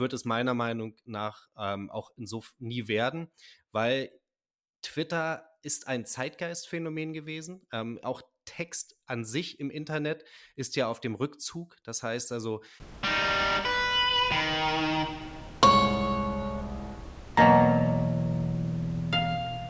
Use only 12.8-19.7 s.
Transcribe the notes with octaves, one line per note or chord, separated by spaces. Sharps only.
G3 D#4
B4
D#3
C2 G#2 C#5 C#6
E2 B2 F#3 A#3 A#5
F5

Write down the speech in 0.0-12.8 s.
wird es meiner Meinung nach ähm, auch insofern nie werden, weil Twitter ist ein Zeitgeistphänomen gewesen. Ähm, auch Text an sich im Internet ist ja auf dem Rückzug. Das heißt also